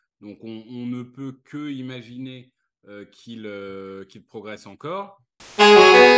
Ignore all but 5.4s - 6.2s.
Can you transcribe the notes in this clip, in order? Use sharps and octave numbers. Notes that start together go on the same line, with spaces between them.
G#3 G#4
F#3
B3